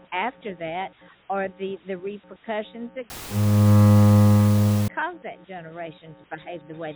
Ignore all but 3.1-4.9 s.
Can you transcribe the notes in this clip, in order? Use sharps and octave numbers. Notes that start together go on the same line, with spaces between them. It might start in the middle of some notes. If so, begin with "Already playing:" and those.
G#2